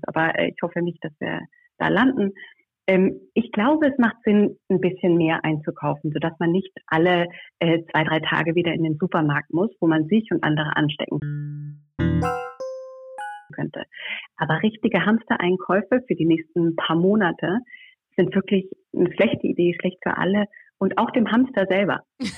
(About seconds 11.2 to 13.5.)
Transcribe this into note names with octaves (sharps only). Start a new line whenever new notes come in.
D3
F2 B2 E3 D4
B4 F#5 G5 C6 E6 F6
C5
G#5 F#6